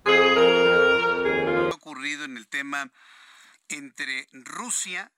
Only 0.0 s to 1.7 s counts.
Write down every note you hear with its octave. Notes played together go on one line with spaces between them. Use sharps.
F2 G#4
F2 A#4
F2
F2
D#2 G#4
F4
F3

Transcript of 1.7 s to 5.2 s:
ha ocurrido en el tema entre Rusia,